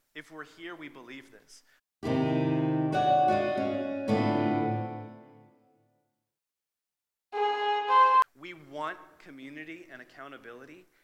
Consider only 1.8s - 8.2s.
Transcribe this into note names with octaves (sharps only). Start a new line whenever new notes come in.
C3 D#3 E4 G4
F#4 C#5 D5 F#5
F#4 D5 D#5 F5
C#4
A2 D3 A3 B3 C4 F4
G#4
C5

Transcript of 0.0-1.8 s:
if we're here, we believe this.